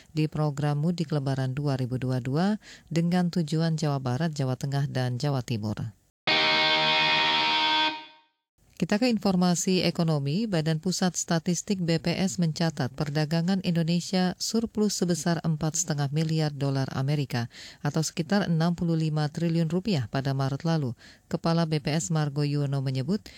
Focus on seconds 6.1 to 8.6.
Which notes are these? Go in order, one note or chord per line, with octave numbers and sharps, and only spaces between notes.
D#4 G4